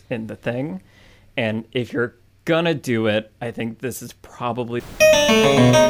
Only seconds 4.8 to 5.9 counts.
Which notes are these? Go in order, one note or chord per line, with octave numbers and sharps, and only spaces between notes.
D#5
D4
A3
C#3
B2
D#4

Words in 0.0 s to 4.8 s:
in the thing. And if you're gonna do it, I think this is probably